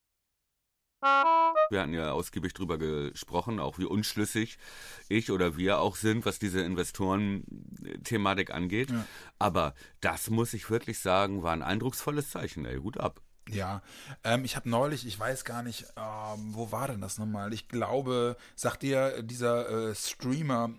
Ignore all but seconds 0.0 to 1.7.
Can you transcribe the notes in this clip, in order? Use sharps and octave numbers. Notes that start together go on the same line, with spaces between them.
C#4
E4
D#5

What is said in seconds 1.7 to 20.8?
wir hatten ja ausgiebig drüber gesprochen, auch wie unschlüssig ich oder wir auch sind, was diese Investoren-Thematik angeht. Ja. Aber das muss ich wirklich sagen, war ein eindrucksvolles Zeichen, ey, Hut ab. Ja, ähm, ich habe neulich, ich weiß gar nicht, ähm, wo war denn das nochmal? Ich glaube, sagt dir dieser äh, Streamer